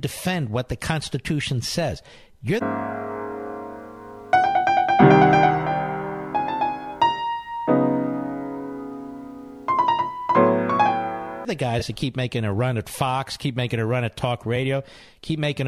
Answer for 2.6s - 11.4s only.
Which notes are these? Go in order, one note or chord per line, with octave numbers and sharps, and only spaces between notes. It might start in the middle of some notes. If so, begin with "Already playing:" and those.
Already playing: G#2 F3 A#3 C#4 E5
F#5
G5
F#5
G5
F#5
G5
C2 C3 D#3 G3 F#5
G5
F#5
G5
F#5
G5
G#5
A5
G#5
A#5
C#3 F#3 B3 D#4
C6
B5
A#5
B5
B5
A2 F#3 B3 C6
C#6
G#5
G5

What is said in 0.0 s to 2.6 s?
defend what the Constitution says. You're